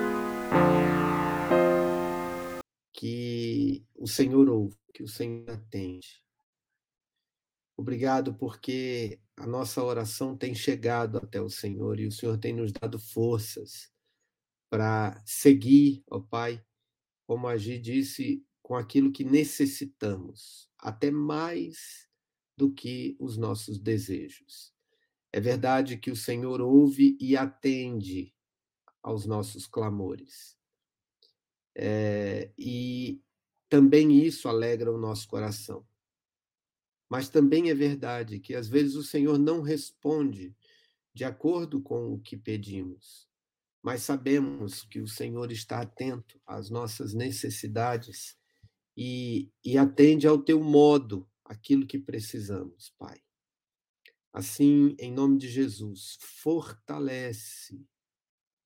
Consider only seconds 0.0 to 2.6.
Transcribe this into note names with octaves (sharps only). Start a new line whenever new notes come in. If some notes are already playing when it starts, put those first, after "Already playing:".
Already playing: G#3 B3 F4 G#4 B4
F2 D3 F3
F3 C4 F4 C5 D#5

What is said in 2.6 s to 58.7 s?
que o Senhor ouve, que o Senhor atende. Obrigado porque a nossa oração tem chegado até o Senhor e o Senhor tem nos dado forças para seguir, ó Pai, como a Gi disse, com aquilo que necessitamos, até mais do que os nossos desejos. É verdade que o Senhor ouve e atende aos nossos clamores. É, e também isso alegra o nosso coração. Mas também é verdade que às vezes o Senhor não responde de acordo com o que pedimos, mas sabemos que o Senhor está atento às nossas necessidades e, e atende ao teu modo aquilo que precisamos, Pai. Assim, em nome de Jesus, fortalece